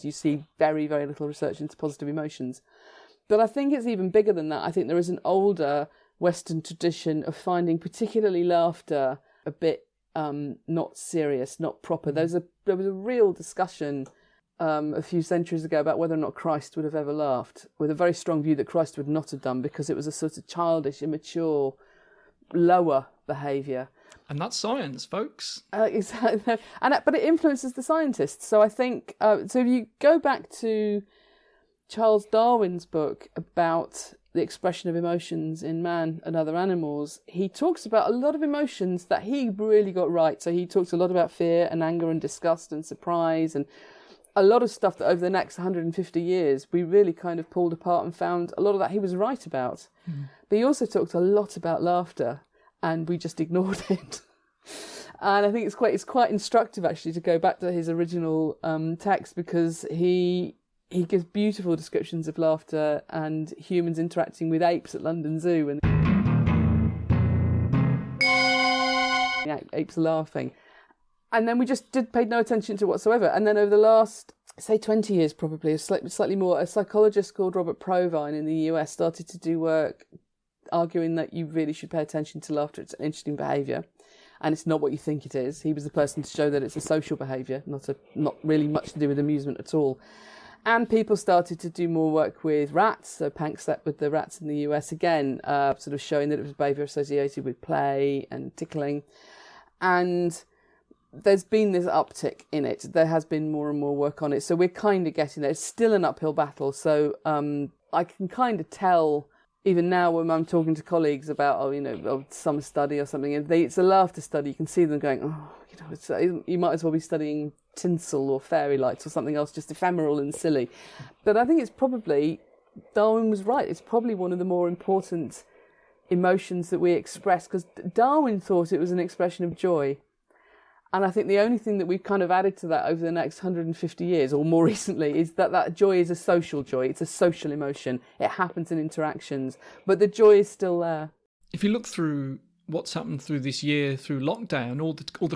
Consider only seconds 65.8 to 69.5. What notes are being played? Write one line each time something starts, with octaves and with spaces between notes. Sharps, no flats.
G#1 D#2 A2 C#3
F3 G3 A#3
A#2 D#3
E2 A2 D3 D#3
F2 A#2 D3 F#3
C3 E3 F#3 G#3
C4 F#5 C6 C#7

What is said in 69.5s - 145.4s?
the apes are laughing. And then we just did paid no attention to whatsoever. And then over the last say 20 years probably, slightly, more, a psychologist called Robert Provine in the US started to do work arguing that you really should pay attention to laughter. It's an interesting behaviour and it's not what you think it is. He was the person to show that it's a social behaviour, not a, not really much to do with amusement at all. And people started to do more work with rats. So Panksepp with the rats in the US again, uh, sort of showing that it was behaviour associated with play and tickling. And there's been this uptick in it. There has been more and more work on it. So we're kind of getting there. It's still an uphill battle. So, um, I can kind of tell even now when I'm talking to colleagues about, oh, you know, some study or something, and they, it's a laughter study, you can see them going, oh, you know, uh, you might as well be studying tinsel or fairy lights or something else, just ephemeral and silly. But I think it's probably, Darwin was right. It's probably one of the more important emotions that we express because Darwin thought it was an expression of joy. And I think the only thing that we've kind of added to that over the next 150 years or more recently is that that joy is a social joy. It's a social emotion. It happens in interactions, but the joy is still there. If you look through what's happened through this year through lockdown, all the all the